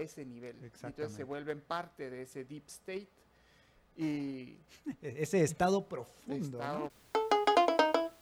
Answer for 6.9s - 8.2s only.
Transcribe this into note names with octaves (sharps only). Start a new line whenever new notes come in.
A4
G#4
G#4
F4
E4
D#4
E4